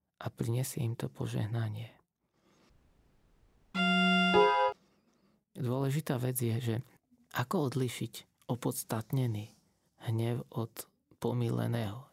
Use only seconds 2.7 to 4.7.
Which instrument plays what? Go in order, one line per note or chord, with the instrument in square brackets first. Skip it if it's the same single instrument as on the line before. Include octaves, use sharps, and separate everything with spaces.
[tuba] F#3 [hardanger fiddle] F5
[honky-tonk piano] G#4 [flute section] C5 B5